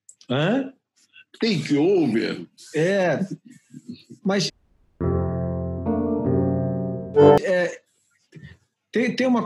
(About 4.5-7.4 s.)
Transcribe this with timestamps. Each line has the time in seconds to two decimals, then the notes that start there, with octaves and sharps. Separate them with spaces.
5.01 F2 C3
5.86 A3 A#3 D4
6.25 F#2 C3
7.17 G2 D3 F4 A4 A#4 F#5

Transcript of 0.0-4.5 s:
É. Hã? Takeover. É, mas